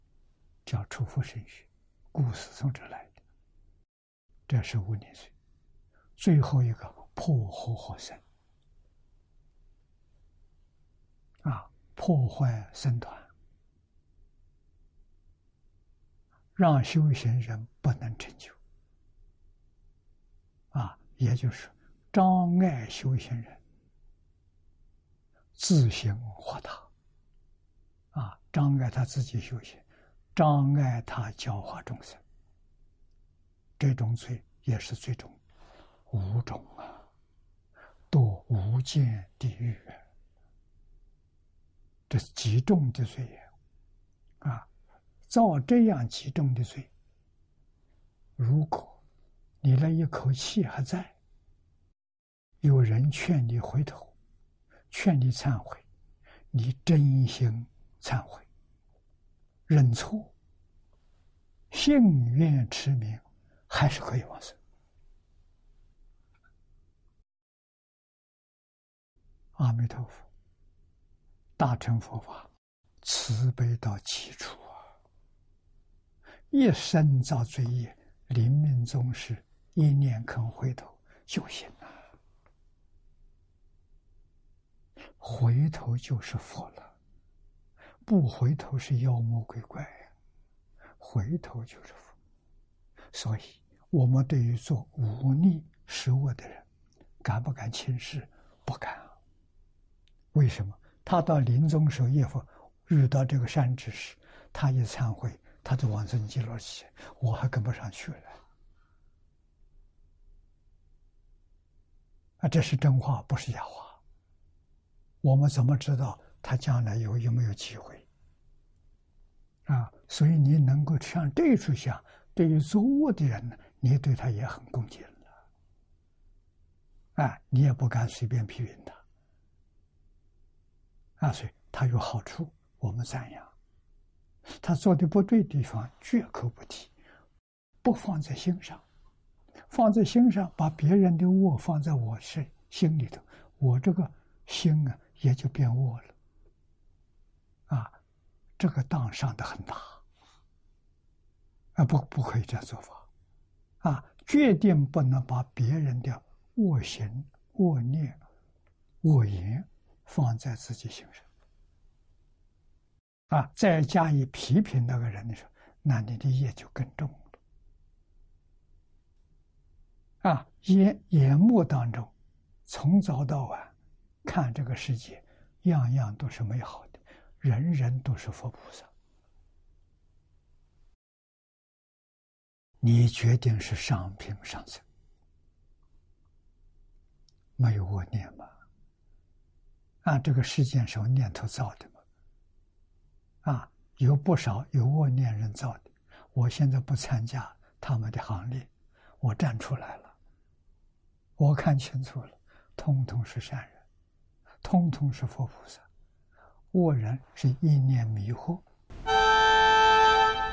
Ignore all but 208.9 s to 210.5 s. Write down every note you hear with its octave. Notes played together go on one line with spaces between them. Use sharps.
A4 G5 A5